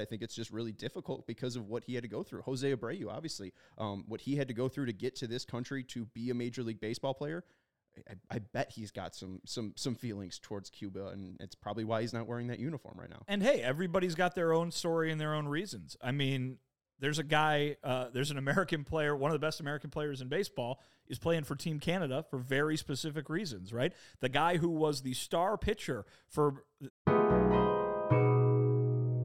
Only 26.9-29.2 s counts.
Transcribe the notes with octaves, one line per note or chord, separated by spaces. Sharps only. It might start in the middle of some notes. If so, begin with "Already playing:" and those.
G#3 A3 B3 F4 G4 G#4
B1
C5 D#5 A#5 B5
B2 D#4 G#4 D6 C#7 E7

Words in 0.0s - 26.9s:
I think it's just really difficult because of what he had to go through. Jose Abreu, obviously, um, what he had to go through to get to this country to be a Major League Baseball player I, I, bet he's got some some some feelings towards Cuba, and it's probably why he's not wearing that uniform right now. And hey, everybody's got their own story and their own reasons. I mean, there's a guy, uh, there's an American player, one of the best American players in baseball, is playing for Team Canada for very specific reasons, right? The guy who was the star pitcher for